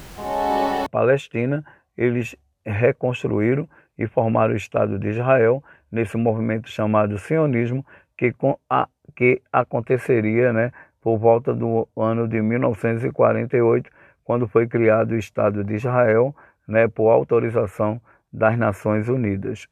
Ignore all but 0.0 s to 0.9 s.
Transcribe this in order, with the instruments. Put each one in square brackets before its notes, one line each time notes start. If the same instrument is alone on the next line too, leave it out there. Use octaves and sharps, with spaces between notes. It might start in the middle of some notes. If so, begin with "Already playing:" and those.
[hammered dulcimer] G#3 [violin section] C#4 F#4 A4
[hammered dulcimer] G3